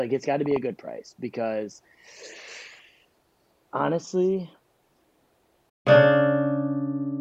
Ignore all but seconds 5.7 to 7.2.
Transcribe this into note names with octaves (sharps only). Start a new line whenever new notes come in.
C#3 D4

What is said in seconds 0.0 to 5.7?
Like it's got to be a good price because honestly,